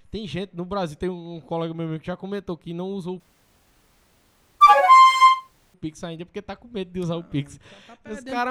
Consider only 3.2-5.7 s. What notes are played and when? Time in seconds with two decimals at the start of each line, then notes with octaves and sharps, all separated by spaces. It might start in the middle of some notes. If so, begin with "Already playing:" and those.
4.61 D6
4.68 G#5
4.75 C#5
4.81 F#5
4.88 C6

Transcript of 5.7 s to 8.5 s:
Pix ainda porque tá com medo de usar o Pix. Tá Os tempo.